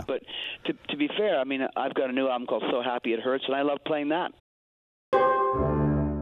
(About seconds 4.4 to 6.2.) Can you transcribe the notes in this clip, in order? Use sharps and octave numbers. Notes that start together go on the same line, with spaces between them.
G4 C5
D2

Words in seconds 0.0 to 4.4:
But to to be fair, I mean, I've got a new album called So Happy It Hurts, and I love playing that.